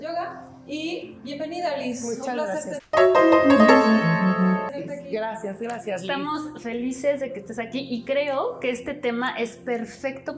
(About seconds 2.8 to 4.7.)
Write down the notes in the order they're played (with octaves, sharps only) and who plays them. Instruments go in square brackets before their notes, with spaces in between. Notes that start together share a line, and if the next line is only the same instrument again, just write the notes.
[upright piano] D#5
[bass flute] F#4 [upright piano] C#5 E5
[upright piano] C5 D#5
[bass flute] E4
[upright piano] C5 D#5
[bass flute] C#4
[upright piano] C#5
[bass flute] A3 [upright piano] D#5
[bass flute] C4 [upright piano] A4 C#5
[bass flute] A3
E3
F#3
F#3